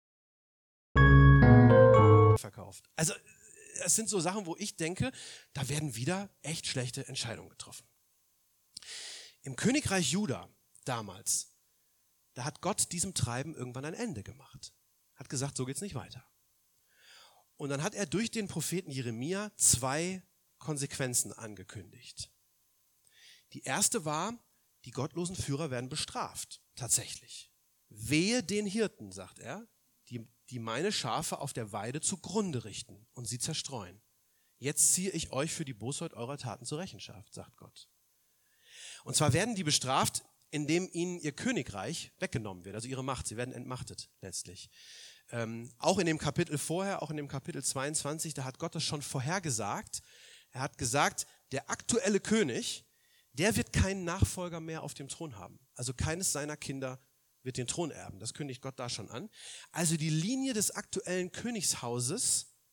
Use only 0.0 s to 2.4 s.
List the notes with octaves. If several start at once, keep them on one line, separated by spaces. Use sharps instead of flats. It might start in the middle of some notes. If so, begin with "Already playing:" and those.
C2 C#3 C#6 G#6
A#2 G#3 B3
A#4 C5
G#2 A4 C#6